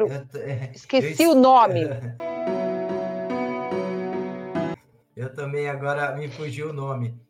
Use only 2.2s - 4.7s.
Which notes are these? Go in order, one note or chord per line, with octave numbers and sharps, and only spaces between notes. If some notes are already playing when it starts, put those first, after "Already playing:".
Already playing: B3 E4
F#3
F#3
B3
F#3
F#3
E3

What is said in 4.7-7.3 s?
Eu também agora me fugiu o nome.